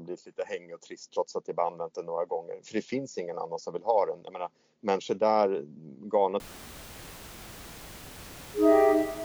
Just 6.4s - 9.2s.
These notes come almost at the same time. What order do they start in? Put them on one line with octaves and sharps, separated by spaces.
G#4 D#4 E5 G4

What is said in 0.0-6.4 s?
blivit lite hängig och trist trots att jag bara använt den några gånger. För det finns ingen annan som vill ha den. Jag menar, människor där, Ghana